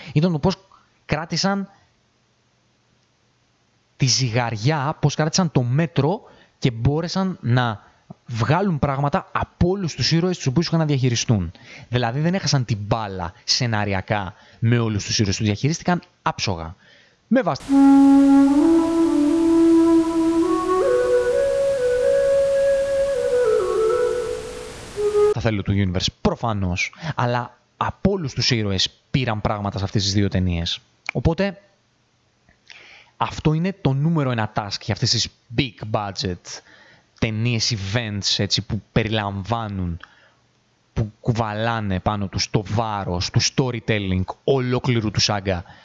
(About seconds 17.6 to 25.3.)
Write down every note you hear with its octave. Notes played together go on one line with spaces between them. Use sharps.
C#4
D4
E4
E4
D4
E4
F#4
C#5
B4
B4
C#5
B4
C#5
B4
B4
A4
F#4
A4
B4
G#4
G#4